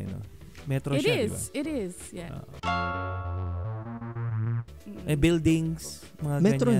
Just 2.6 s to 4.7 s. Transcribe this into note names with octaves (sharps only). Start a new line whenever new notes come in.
F2 A4 C#5 F5
F#2
F2
F#2
F2
A2
A#2
A#2
A#2
A2
A#2